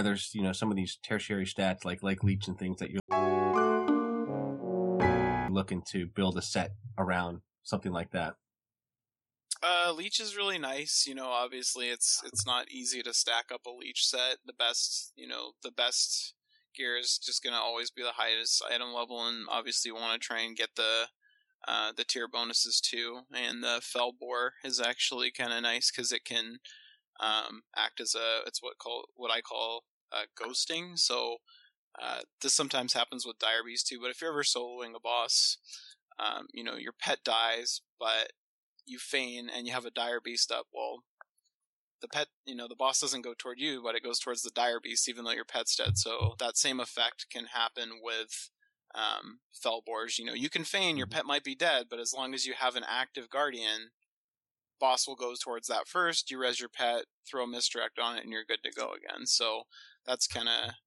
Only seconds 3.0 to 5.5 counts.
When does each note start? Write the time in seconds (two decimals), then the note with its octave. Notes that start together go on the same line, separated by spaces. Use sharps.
3.11 G2 F#4 E5 G#5 C#6
3.54 A3 C6 D6 F#6
3.88 A#3 D4
4.26 G#2 C#3
4.60 A#2 F#3
5.00 B1 F#2 A3 G#5 B6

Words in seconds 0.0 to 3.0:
there you know some of these tertiary stats like like Leech and things that you're